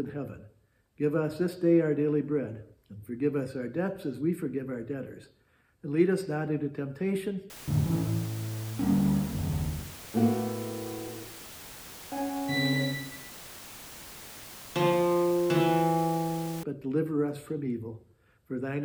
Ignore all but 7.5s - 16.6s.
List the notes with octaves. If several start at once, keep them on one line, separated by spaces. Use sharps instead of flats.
F#2 A2 D3
E3 C#4
A2
D2 G3 A#3 C#4
F#1 D#2
A2 A#3 B3 F#4
C#4 F#5 G#5
C#3 C4 B6
F3
E3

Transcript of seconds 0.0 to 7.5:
in heaven. Give us this day our daily bread, and forgive us our debts as we forgive our debtors. And lead us not into temptation,